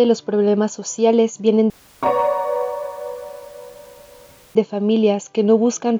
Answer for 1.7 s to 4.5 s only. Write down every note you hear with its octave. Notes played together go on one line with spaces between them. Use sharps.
B4 C#5 D5 F#5 A#5 C#6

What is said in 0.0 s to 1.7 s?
los problemas sociales vienen